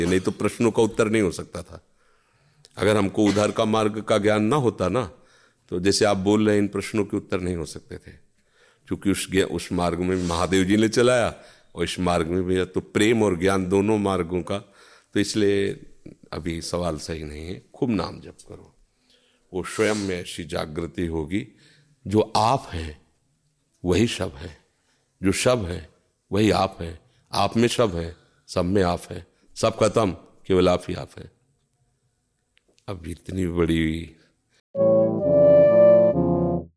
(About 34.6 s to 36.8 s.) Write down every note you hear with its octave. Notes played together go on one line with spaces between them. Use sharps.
A2 E3 G3 C#5
F2 C#3 E3 D5
A2 F3
E2 C#3 F3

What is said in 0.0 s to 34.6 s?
नहीं तो प्रश्नों का उत्तर नहीं हो सकता था। अगर हमको उधर का मार्ग का ज्ञान ना होता ना तो जैसे आप बोल रहे हैं, इन प्रश्नों के उत्तर नहीं हो सकते थे। क्योंकि उस उस मार्ग में महादेव जी ने चलाया और इस मार्ग में भी तो प्रेम और ज्ञान दोनों मार्गों का। तो इसलिए अभी सवाल सही नहीं है, खूब नाम जप करो। वो स्वयं में ऐसी जागृति होगी, जो आप हैं, वही शब है। जो शब है, वही आप है। आप में शब है, सब में आप है। सब खत्म, केवल आप ही आप है। अब इतनी बड़ी